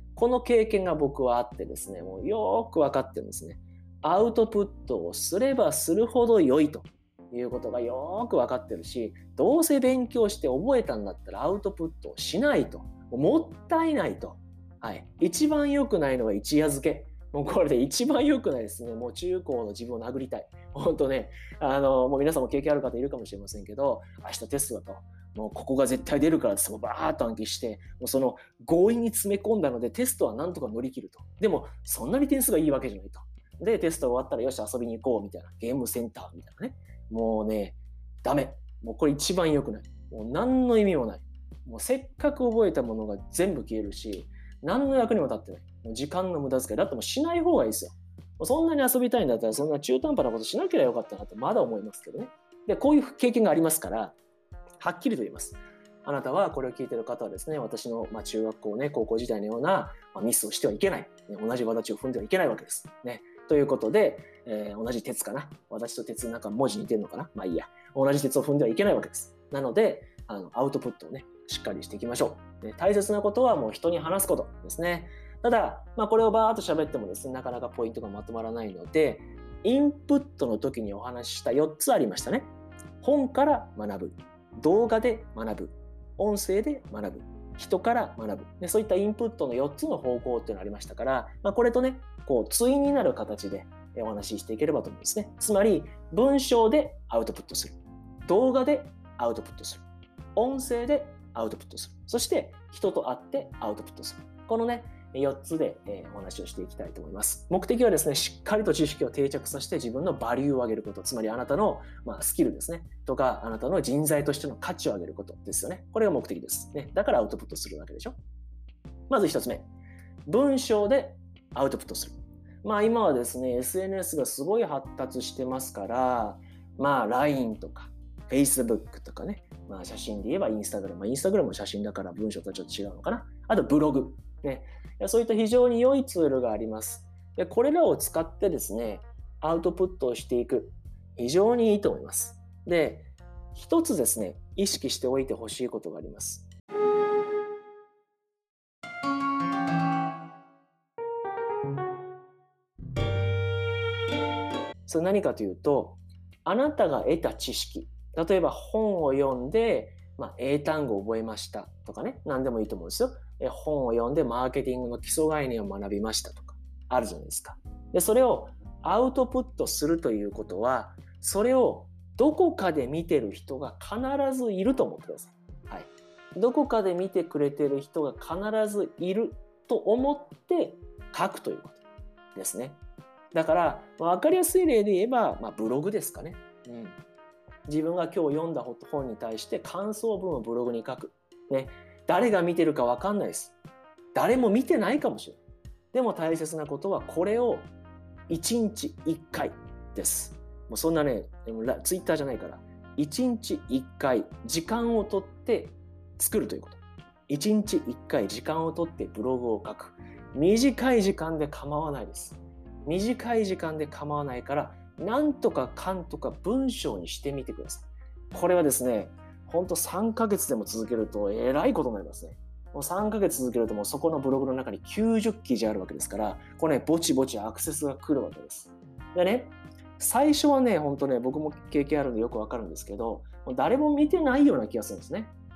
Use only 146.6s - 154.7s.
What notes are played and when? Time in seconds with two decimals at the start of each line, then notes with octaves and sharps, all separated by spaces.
146.72 G#4
148.83 F5
149.03 C#4
149.20 C#5
149.40 F3
149.52 G4
149.67 E3
149.79 C#4
149.92 F#5
150.98 A#4
151.25 G4
151.37 A#4
151.50 G#4
151.64 C#3
151.78 F#4
152.79 C3 E3
152.96 G2 G3 A3 A#4 D5
154.08 D4 F5
154.50 G4 C#5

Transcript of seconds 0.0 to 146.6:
この経験が僕はあってですね、もうよーくわかってるんですね。アウトプットをすればするほど良いということがよくわかってるし、どうせ勉強して覚えたんだったらアウトプットをしないと。もったいないと。はい。一番良くないのは一夜漬け。もうこれで一番良くないですね。もう中高の自分を殴りたい。本当ね、あの、もう皆さんも経験ある方いるかもしれませんけど、明日テストだと。もうここが絶対出るからってもうバーッと暗記して、もうその強引に詰め込んだのでテストはなんとか乗り切ると。でも、そんなに点数がいいわけじゃないと。で、テスト終わったらよし遊びに行こうみたいな。ゲームセンターみたいなね。もうね、ダメ。もうこれ一番良くない。もう何の意味もない。もうせっかく覚えたものが全部消えるし、何の役にも立ってない。もう時間の無駄遣い。だってもうしない方がいいですよ。そんなに遊びたいんだったら、そんな中途半端なことしなければよかったなってまだ思いますけどね。で、こういう経験がありますから、はっきりと言います。あなたはこれを聞いてる方はですね、私の、まあ中学校ね、高校時代のような、まあミスをしてはいけない。ね、同じ形を踏んではいけないわけです。ね。ということで、えー、同じ鉄かな？私と鉄なんか文字似てるのかな？まあいいや。同じ鉄を踏んではいけないわけです。なので、あの、アウトプットをね、しっかりしていきましょう。で大切なことはもう人に話すことですね。ただ、まあ、これをバーっと喋ってもですね、なかなかポイントがまとまらないので、インプットの時にお話しした4つありましたね。本から学ぶ、動画で学ぶ、音声で学ぶ、人から学ぶ。でそういったインプットの4つの方向っていうのがありましたから、まあ、これとね、こう、対になる形で お話ししていければと思うんですね。つまり、文章でアウトプットする。動画でアウトプットする。音声でアウトプットする。そして、人と会ってアウトプットする。このね、4つで、お話をしていきたいと思います。目的はですね、しっかりと知識を定着させて自分のバリューを上げること、つまりあなたの、スキルですね、とか、あなたの人材としての価値を上げることですよね。これが目的です。ね、だからアウトプットするわけでしょ。まず1つ目。文章でアウトプットする。まあ今はですね、SNS がすごい発達してますから、まあ LINE とか Facebook とかね、まあ写真で言えば Instagram。まあ Instagram も写真だから文章とはちょっと違うのかな。あとブログ。ね、そういった非常に良いツールがあります。でこれらを使ってですね、アウトプットをしていく。非常にいいと思います。で、一つですね、意識しておいてほしいことがあります。